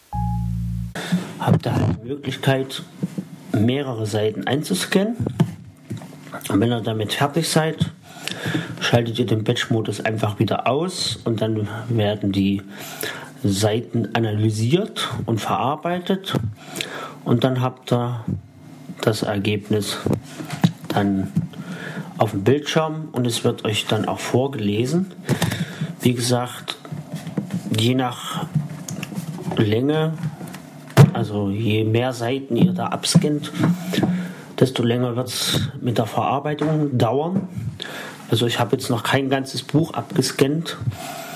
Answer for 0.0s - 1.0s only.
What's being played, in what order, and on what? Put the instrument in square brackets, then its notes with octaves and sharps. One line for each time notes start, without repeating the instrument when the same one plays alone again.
[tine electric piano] B1 A#2 F3 G#5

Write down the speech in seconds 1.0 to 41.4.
habt ihr halt die Möglichkeit, mehrere Seiten einzuscannen. Und wenn ihr damit fertig seid, schaltet ihr den Batch-Modus einfach wieder aus und dann werden die Seiten analysiert und verarbeitet und dann habt ihr das Ergebnis dann auf dem Bildschirm und es wird euch dann auch vorgelesen. Wie gesagt, je nach Länge, also je mehr Seiten ihr da abscannt, desto länger wird es mit der Verarbeitung dauern. Also ich habe jetzt noch kein ganzes Buch abgescannt.